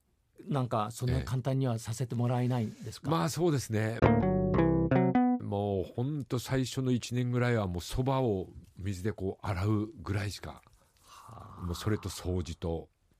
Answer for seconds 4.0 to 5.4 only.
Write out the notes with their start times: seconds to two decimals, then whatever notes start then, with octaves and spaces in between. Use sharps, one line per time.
4.02 D2 A2 F#3 A#3
4.20 G1 F#3
4.54 C2 E3
4.91 C3 F#3
5.15 B3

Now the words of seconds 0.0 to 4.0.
なんかそんな簡単にはさせてもらえないんですか、えー、まあそうですね。